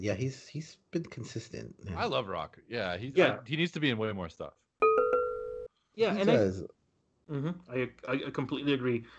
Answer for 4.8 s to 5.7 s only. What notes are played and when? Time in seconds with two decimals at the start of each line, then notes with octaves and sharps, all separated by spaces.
4.82 A4
4.98 B4
5.13 B4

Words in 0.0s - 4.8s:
Yeah, he's he's been consistent. Yeah. I love Rock. Yeah, he's Yeah. I- he needs to be in way more stuff.